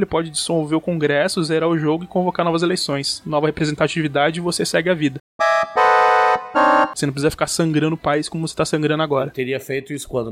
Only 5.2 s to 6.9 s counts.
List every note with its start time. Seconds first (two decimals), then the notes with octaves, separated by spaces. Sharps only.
5.40 D#5 E5 G#5 D6 D#6
5.76 A4 B4 C5 D#5 F#5
6.55 C4 D4 D#4 C#5 F6